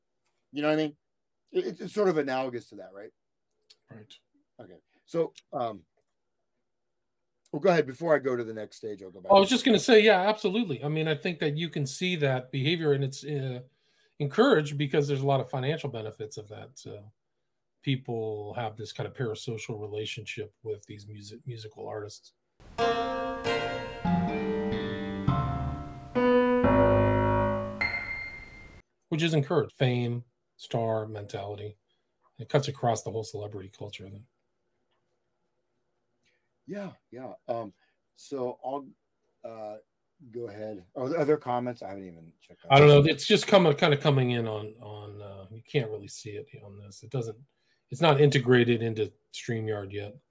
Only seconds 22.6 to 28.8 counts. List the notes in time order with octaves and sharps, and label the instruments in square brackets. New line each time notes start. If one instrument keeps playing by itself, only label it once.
[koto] A#3 C4
A#2 A#4 C5
[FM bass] F#2 [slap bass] F3 G3 [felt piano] F5 G#5
[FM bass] G3 [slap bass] G#3 [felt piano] D#4 A4 D7
[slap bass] G2
[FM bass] D2 [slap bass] C3 [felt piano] F5 C6 E6
[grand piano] B3
G#1
C7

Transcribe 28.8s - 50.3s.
which is encouraged. Fame, star mentality. It cuts across the whole celebrity culture. Then. Yeah, yeah. Um, so I'll uh, go ahead. Oh, are there comments? I haven't even checked. I don't know. It's just coming, kind of coming in on on. Uh, you can't really see it on this. It doesn't. It's not integrated into Streamyard yet